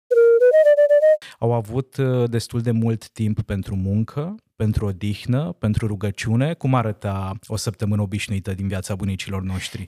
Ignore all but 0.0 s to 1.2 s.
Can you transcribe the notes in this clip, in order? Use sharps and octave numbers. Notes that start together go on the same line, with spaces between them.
B4
A#4
B4
D#5
D5
D5
D5
D#5